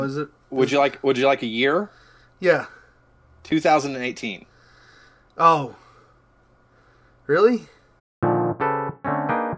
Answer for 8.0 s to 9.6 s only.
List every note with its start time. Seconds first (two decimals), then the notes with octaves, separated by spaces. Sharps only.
8.23 A#2 D3 D#3 F3
8.60 C#3 G4 A4 B4 C5
9.05 D3 A3 C4 C#4
9.29 A#3 D4 D#4 G#4 B4 G5